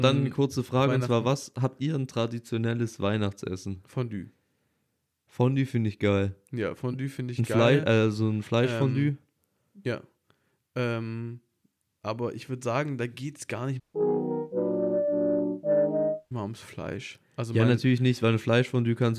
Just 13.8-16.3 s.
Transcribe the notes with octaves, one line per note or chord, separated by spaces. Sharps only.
D#3 F#3 B3 G#4
A#4
A#2 F#3 D4 B4
D5
A#2 F#3 D4
D#3 G#3 D4 D5
D#5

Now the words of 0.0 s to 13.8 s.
dann eine kurze Frage, und zwar, was habt ihr ein traditionelles Weihnachtsessen? Fondue. Fondue finde ich geil. Ja, Fondue finde ich Ein geil. Fleisch, also ein Fleischfondue. Ja. Ähm, aber ich würde sagen, da geht es gar nicht